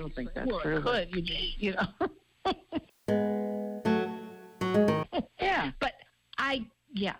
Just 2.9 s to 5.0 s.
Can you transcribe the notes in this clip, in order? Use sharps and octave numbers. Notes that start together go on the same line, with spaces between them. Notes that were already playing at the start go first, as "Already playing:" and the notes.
G#3 B3
F#3 A3
F#3
G#3
D#3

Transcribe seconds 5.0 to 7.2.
Yeah. But I yeah